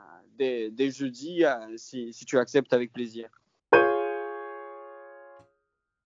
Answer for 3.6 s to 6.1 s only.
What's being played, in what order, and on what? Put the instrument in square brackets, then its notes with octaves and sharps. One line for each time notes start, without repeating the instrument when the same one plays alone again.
[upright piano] F4 G#4 C#5 G6 D#7